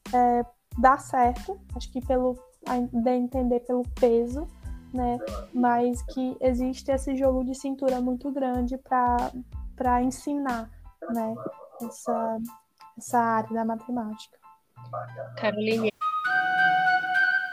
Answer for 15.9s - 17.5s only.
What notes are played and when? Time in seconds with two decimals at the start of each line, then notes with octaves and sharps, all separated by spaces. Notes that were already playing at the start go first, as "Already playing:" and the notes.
16.01 D#6
16.24 F#6
16.30 F#5 G6
16.58 G6
16.86 F#6
17.14 G6
17.23 F#6
17.31 G6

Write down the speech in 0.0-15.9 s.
é, dá certo, acho que pelo de entender pelo peso, né, mas que existe esse jogo de cintura muito grande para ensinar, né, essa, essa área da matemática. Caroline,